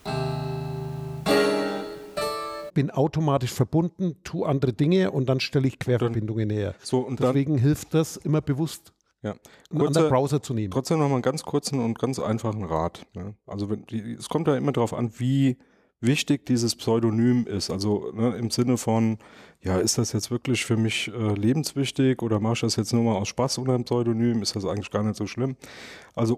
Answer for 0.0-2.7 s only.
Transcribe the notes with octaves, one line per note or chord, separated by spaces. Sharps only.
D#2 C3
G3 C#4 E4 G#4 A#4 A5
E4 A4 D5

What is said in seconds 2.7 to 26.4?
bin automatisch verbunden, tue andere Dinge und dann stelle ich Querverbindungen her. So, und Deswegen dann, hilft das immer bewusst, ja. einen Kurze, anderen Browser zu nehmen. Trotzdem noch mal einen ganz kurzen und ganz einfachen Rat. Ne? Also wenn, die, es kommt ja immer darauf an, wie wichtig dieses Pseudonym ist. Also ne, im Sinne von, ja, ist das jetzt wirklich für mich äh, lebenswichtig oder mache ich das jetzt nur mal aus Spaß unter einem Pseudonym? Ist das eigentlich gar nicht so schlimm? Also